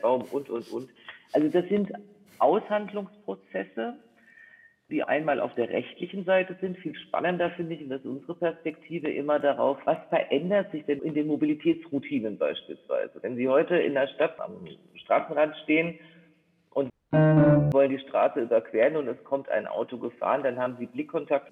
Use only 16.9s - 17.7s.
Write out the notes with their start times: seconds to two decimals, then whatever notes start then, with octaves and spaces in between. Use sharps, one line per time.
17.13 D#3 D#4
17.37 D2 D4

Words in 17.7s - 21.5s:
wollen die Straße überqueren und es kommt ein Auto gefahren, dann haben Sie Blickkontakt